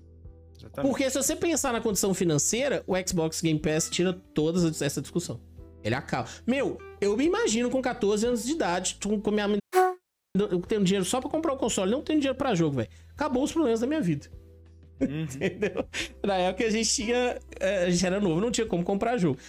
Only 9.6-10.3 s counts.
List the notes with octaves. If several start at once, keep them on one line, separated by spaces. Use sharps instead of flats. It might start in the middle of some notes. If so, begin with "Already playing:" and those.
F#4